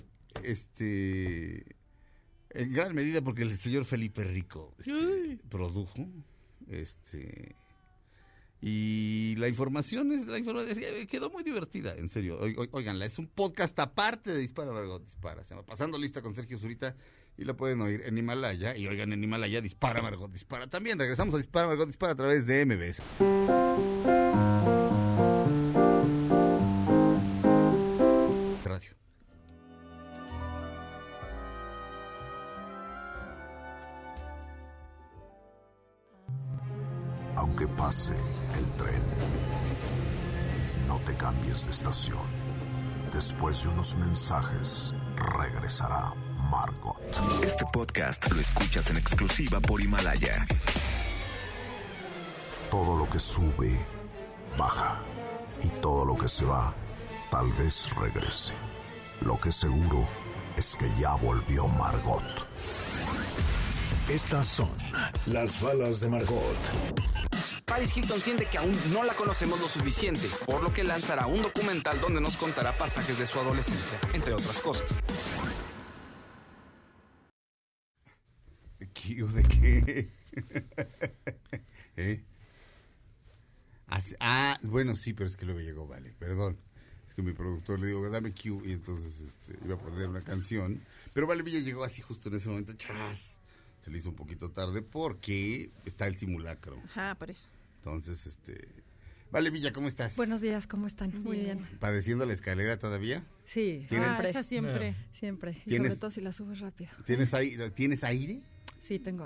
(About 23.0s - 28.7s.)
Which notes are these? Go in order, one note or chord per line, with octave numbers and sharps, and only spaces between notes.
G3
C4 F4
G3
C4 F4
G#2
F3 A#3
G#2
F3 A#3
D3
F3 A#3 D4 G4
D3
F3 A#3 D4 G4
G2
D#3 G#3 C4 D#4
G2
D#3 G#3 C4 D#4
G3
C4 E4 G4 C5
G3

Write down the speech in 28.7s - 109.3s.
Radio Aunque pase el tren, no te cambies de estación. Después de unos mensajes, regresará Margot. Este podcast lo escuchas en exclusiva por Himalaya. Todo lo que sube, baja. Y todo lo que se va, tal vez regrese. Lo que seguro es que ya volvió Margot. Estas son las balas de Margot. Paris Hilton siente que aún no la conocemos lo suficiente, por lo que lanzará un documental donde nos contará pasajes de su adolescencia, entre otras cosas. ¿Q de qué? ¿Eh? Ah, bueno, sí, pero es que luego llegó, vale, perdón. Es que mi productor le digo, dame Q, y entonces este, iba a poner una canción. Pero Vale Villa llegó así justo en ese momento, chas. Se le hizo un poquito tarde porque está el simulacro. Ajá, por eso. Entonces, este... Vale Villa, ¿cómo estás? Buenos días, ¿cómo están? Muy bien. ¿Padeciendo la escalera todavía? Sí, ¿Tienes- siempre. Ah, esa siempre. Siempre. Y ¿Tienes- sobre todo si la subes rápido. ¿Tienes, aire, ¿Tienes aire? Sí, tengo